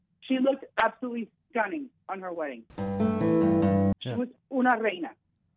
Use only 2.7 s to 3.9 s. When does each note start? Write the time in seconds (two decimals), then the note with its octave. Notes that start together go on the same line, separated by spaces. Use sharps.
2.78 G2
3.00 A3
3.21 E3
3.41 G2
3.62 G2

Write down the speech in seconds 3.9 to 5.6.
She was una reina.